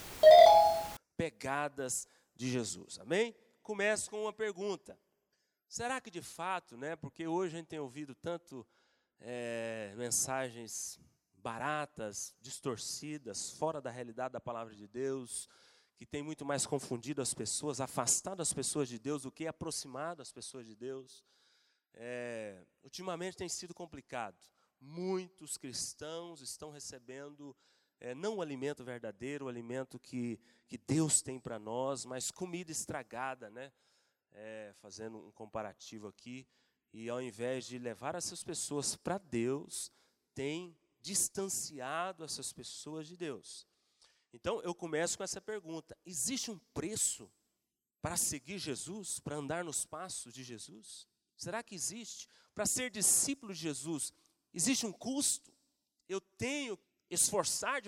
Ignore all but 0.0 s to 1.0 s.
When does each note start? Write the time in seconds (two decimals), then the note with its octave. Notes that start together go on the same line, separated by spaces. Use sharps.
0.23 D#5
0.31 F5
0.39 E5
0.46 G#5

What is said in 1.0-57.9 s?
pegadas de Jesus. Amém? Começo com uma pergunta. Será que de fato, né? Porque hoje a gente tem ouvido tanto é, mensagens baratas, distorcidas, fora da realidade da palavra de Deus, que tem muito mais confundido as pessoas, afastado as pessoas de Deus do que aproximado as pessoas de Deus. É, ultimamente tem sido complicado. Muitos cristãos estão recebendo é, não o alimento verdadeiro, o alimento que, que Deus tem para nós, mas comida estragada, né? É, fazendo um comparativo aqui, e ao invés de levar essas pessoas para Deus, tem distanciado essas pessoas de Deus. Então eu começo com essa pergunta: existe um preço para seguir Jesus, para andar nos passos de Jesus? Será que existe? Para ser discípulo de Jesus, existe um custo? Eu tenho que esforçar de